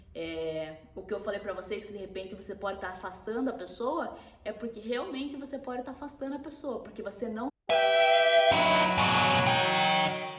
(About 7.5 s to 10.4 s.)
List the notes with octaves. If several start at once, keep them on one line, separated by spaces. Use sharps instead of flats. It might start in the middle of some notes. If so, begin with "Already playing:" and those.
G4 B4 E5 G5
F#3 D#4 E4
G#2 B2
D#5 G5